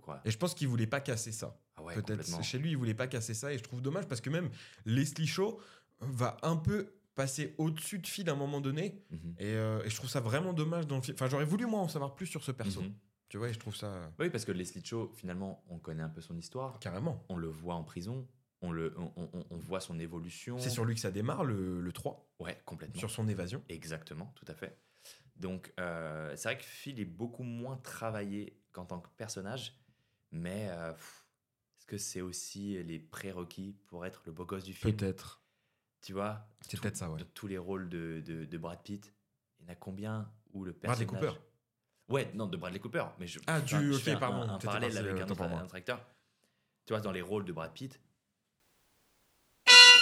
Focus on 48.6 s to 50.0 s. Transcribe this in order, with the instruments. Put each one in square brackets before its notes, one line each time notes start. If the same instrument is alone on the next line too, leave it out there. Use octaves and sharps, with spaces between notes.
[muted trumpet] B4 [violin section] F6